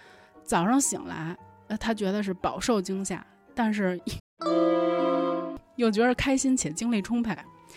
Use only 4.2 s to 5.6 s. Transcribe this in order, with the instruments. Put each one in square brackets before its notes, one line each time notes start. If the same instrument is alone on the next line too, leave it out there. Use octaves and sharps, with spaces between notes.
[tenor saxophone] F3 [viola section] E4 [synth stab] D5 E5
[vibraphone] C#4 C6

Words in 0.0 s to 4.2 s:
早上醒来，呃，他觉得是饱受惊吓，但是